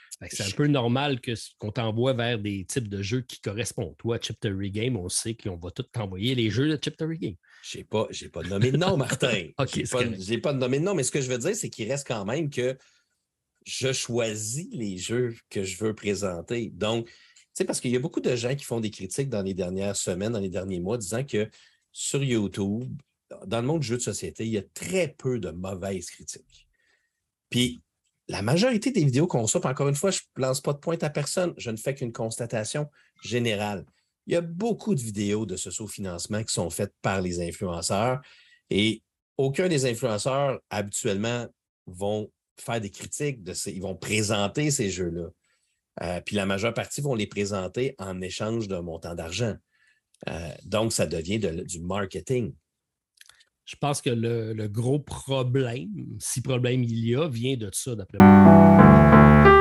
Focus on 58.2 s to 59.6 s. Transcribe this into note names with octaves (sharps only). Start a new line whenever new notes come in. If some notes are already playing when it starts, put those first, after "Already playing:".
Already playing: G2 F#4
E3
D2
D2
G4